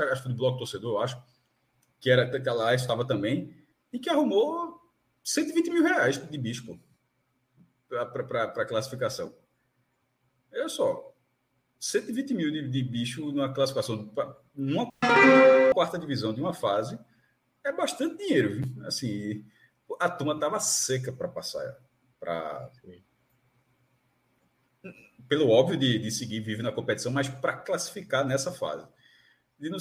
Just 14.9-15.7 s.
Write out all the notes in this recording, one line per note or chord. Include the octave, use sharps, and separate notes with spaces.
A#3
A#4
G4
C4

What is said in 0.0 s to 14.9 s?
era acho do Bloco Torcedor, acho, que era que lá estava também, e que arrumou 120 mil reais de bispo para a classificação. Olha só, 120 mil de, de bicho numa classificação, numa